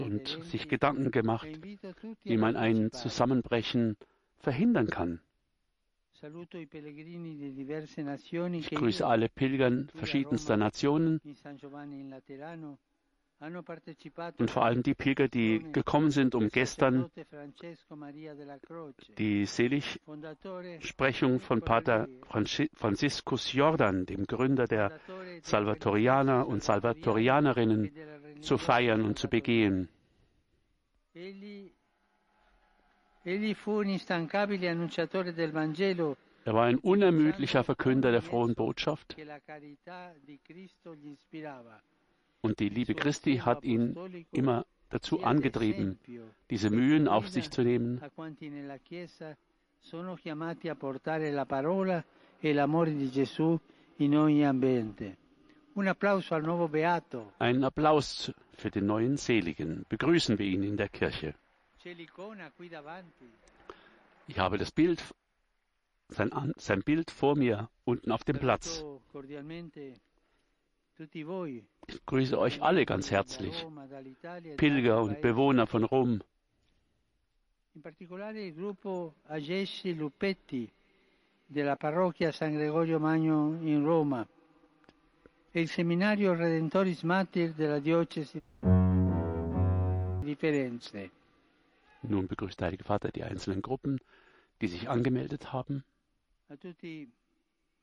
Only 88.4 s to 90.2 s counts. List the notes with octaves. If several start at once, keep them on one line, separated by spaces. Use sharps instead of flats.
F#2
E2
F#2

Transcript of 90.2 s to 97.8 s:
di Firenze. Nun begrüßt der Heilige Vater die einzelnen Gruppen, die sich angemeldet haben.